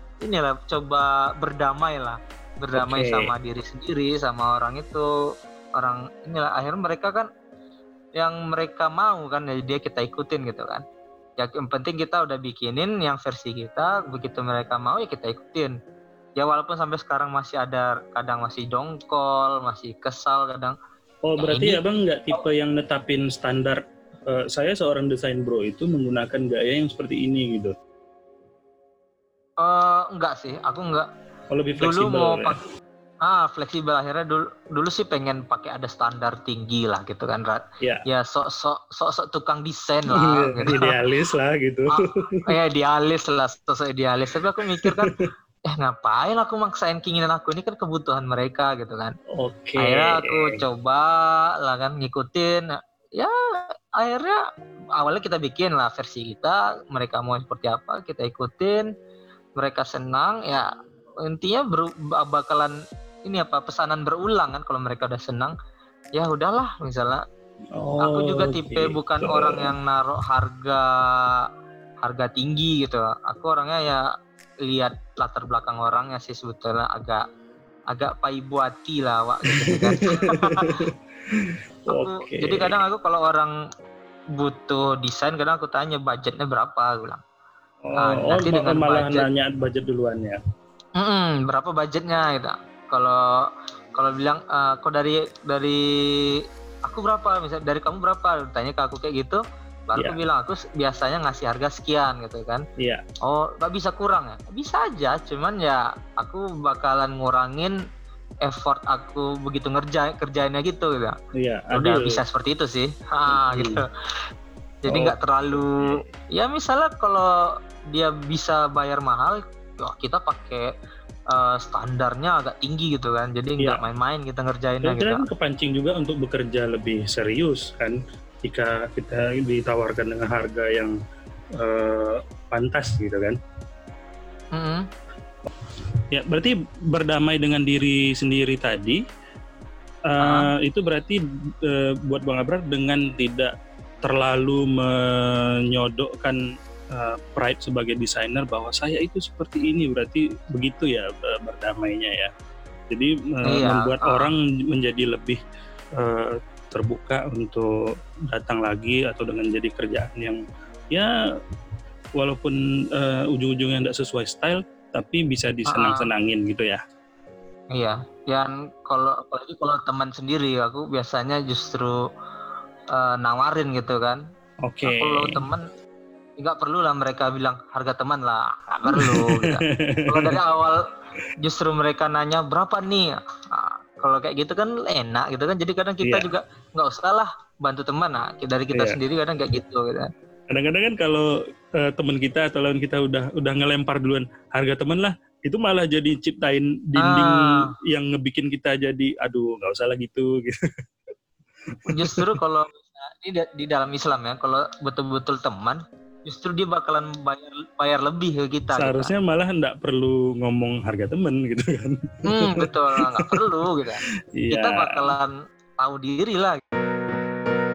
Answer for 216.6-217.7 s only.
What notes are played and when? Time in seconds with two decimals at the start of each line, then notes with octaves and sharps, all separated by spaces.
216.72 B2 F#3 A#4
217.08 B2 F#3
217.46 B2 F#3 A#4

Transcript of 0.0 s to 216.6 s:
inilah coba berdamai lah. Berdamai Oke. sama diri sendiri sama orang itu. Orang inilah akhirnya mereka kan yang mereka mau kan ya dia kita ikutin gitu kan ya yang penting kita udah bikinin yang versi kita begitu mereka mau ya kita ikutin ya walaupun sampai sekarang masih ada kadang masih dongkol masih kesal kadang Oh Ya, berarti ini- abang nggak tipe yang netapin standar eh, saya seorang desain bro itu menggunakan gaya yang seperti ini gitu. eh enggak sih aku enggak Oh lebih dulu fleksibel. mau ya? pakai ah fleksibel akhirnya dulu dulu sih pengen pakai ada standar tinggi lah gitu kan Rat. Ya. ya sok sok sok sok tukang desain lah gitu. Idealis lah gitu. Ah, ya idealis lah sosok idealis tapi aku mikir kan eh ngapain aku maksain keinginan aku ini kan kebutuhan mereka gitu kan Oke. akhirnya aku coba lah kan ngikutin ya akhirnya awalnya kita bikin lah versi kita mereka mau seperti apa kita ikutin mereka senang ya intinya beru- bakalan ini apa pesanan berulang kan kalau mereka udah senang? Ya udahlah misalnya. Oh, aku juga tipe gitu. bukan orang yang naruh harga harga tinggi gitu. Aku orangnya ya lihat latar belakang orangnya sih sebetulnya agak agak paibuati lah wak gitu kan. Aku- jadi kadang aku kalau orang butuh desain kadang aku tanya budgetnya berapa aku bilang. Oh, Ah, oh, nanti dengan malah budget. nanya budget duluan ya. "Mm-mm, berapa budgetnya gitu kalau kalau bilang "Eh, kok dari dari aku berapa misalnya dari kamu berapa tanya ke aku kayak gitu baru aku Iya. bilang aku biasanya ngasih harga sekian gitu kan Iya. oh nggak bisa kurang ya bisa aja cuman ya aku bakalan ngurangin effort aku begitu ngerjain kerjainnya gitu gitu Iya. udah adil. bisa seperti itu sih ah Hmm. gitu jadi Oh. nggak terlalu ya misalnya kalau dia bisa bayar mahal ya kita pakai eh, standarnya agak tinggi gitu kan jadi nggak Iya. main-main kita ngerjainnya gitu kan kepancing juga untuk bekerja lebih serius kan jika kita ditawarkan dengan harga yang eh, pantas gitu kan. Mm-mm. Ya, berarti berdamai dengan diri sendiri tadi eh, Ah. itu berarti eh, buat Bang Abrar dengan tidak terlalu menyodokkan eh, pride sebagai desainer bahwa saya itu seperti ini berarti begitu ya eh, berdamainya ya. Jadi eh, Iya, membuat ah. orang menjadi lebih eh, terbuka untuk datang lagi atau dengan jadi kerjaan yang ya walaupun eh, ujung-ujungnya tidak sesuai style tapi bisa disenang-senangin gitu ya. Iya, dan kalau apalagi kalau teman sendiri aku biasanya justru eh, nawarin gitu kan. Oke. Nah, kalau teman nggak perlu lah mereka bilang harga teman lah, nggak perlu. gitu. Kalau dari awal justru mereka nanya berapa nih, Nah, kalau kayak gitu kan enak gitu kan. Jadi kadang kita Iya. juga nggak usah lah bantu teman. Nah, dari kita Iya. sendiri kadang kayak gitu. gitu. Kadang-kadang kan kalau eh, teman kita atau lawan kita udah udah ngelempar duluan harga teman lah, itu malah jadi ciptain dinding Ah. yang ngebikin kita jadi aduh nggak usah lah gitu gitu. Justru kalau di, di dalam Islam ya, kalau betul-betul teman justru dia bakalan bayar bayar lebih ke kita. Seharusnya gitu. malah nggak perlu ngomong harga temen gitu kan. Hmm, betul, nggak perlu gitu. Iya. Kita bakalan tahu diri lah